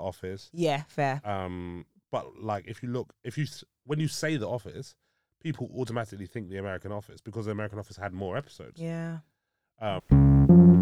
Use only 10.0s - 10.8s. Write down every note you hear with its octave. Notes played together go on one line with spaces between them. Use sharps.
C#2 C#3
F#2 F3